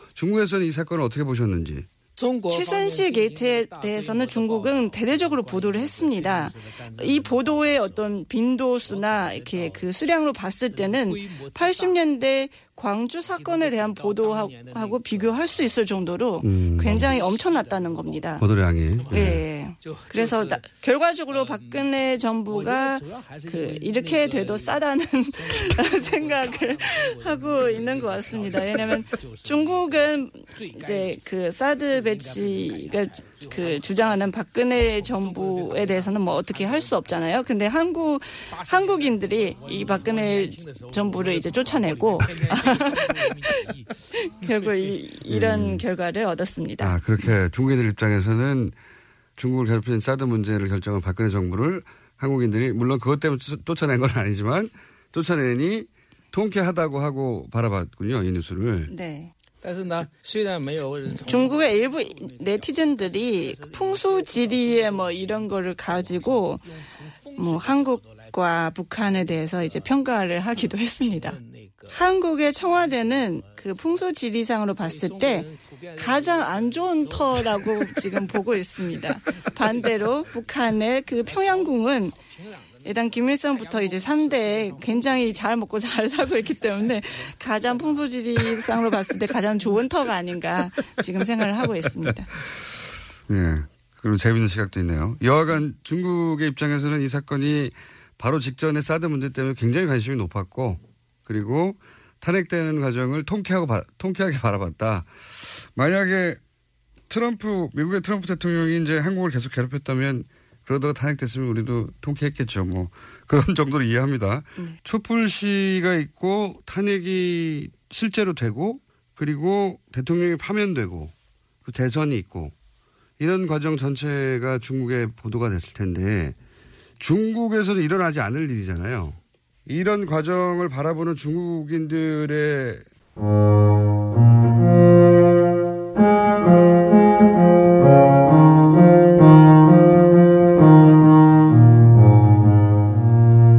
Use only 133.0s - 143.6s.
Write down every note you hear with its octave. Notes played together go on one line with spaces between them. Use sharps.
G#2
A#2
F3
G#3
F3
G#3
F3
C#3
D#3
F3
D#3
F3
F3
D#3
D#3
A#2
G#2
G#2
A#2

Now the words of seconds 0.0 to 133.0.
중국에서는 이 사건을 어떻게 보셨는지. 최순실 게이트에 대해서는 중국은 대대적으로 보도를 했습니다. 이 보도의 어떤 빈도수나 이렇게 그 수량으로 봤을 때는 80년대 광주 사건에 대한 보도하고 비교할 수 있을 정도로 음. 굉장히 엄청났다는 겁니다. 보도량이. 예. 그래서 나- 결과적으로 박근혜 정부가 그 이렇게 돼도 싸다는 생각을 하고 있는 것 같습니다. 왜냐하면 중국은 이제 그 사드 배치가 그 주장하는 박근혜 정부에 대해서는 뭐 어떻게 할 수 없잖아요. 근데 한국 한국인들이 이 박근혜 정부를 이제 쫓아내고 결국 이, 이런 결과를 얻었습니다. 아, 그렇게 중국인들 입장에서는 중국을 괴롭히는 사드 문제를 결정한 박근혜 정부를 한국인들이 물론 그것 때문에 쫓- 쫓아낸 건 아니지만 쫓아내니 통쾌하다고 하고 바라봤군요, 이 뉴스를. 네. 중국의 일부 네티즌들이 풍수지리에 뭐 이런 거를 가지고 뭐 한국과 북한에 대해서 이제 평가를 하기도 했습니다. 한국의 청와대는 그 풍수지리상으로 봤을 때 가장 안 좋은 터라고 지금 보고 있습니다. 반대로 북한의 그 평양궁은 일단 김일성부터 이제 3대 굉장히 잘 먹고 잘 살고 있기 때문에 가장 풍수지리상으로 봤을 때 가장 좋은 터가 아닌가 지금 생각을 하고 있습니다. 예. 그리고 재밌는 시각도 있네요. 여하간 중국의 입장에서는 이 사건이 바로 직전에 사드 문제 때문에 굉장히 관심이 높았고 그리고 탄핵되는 과정을 통쾌하고 바- 통쾌하게 바라봤다. 만약에 트럼프 미국의 트럼프 대통령이 이제 한국을 계속 괴롭혔다면 그러다가 탄핵됐으면 우리도 통쾌했겠죠. 뭐 그런 정도로 이해합니다. 촛불 시가 있고 탄핵이 실제로 되고 그리고 대통령이 파면되고 그 대선이 있고 이런 과정 전체가 중국에 보도가 됐을 텐데 중국에서는 일어나지 않을 일이잖아요. 이런 과정을 바라보는 중국인들의